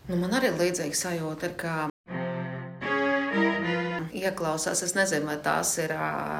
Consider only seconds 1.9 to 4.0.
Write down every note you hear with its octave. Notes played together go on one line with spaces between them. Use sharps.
C3 F3
C#4 G#4 C#5
G3 E4 A#4 D#5
F3 F4 B4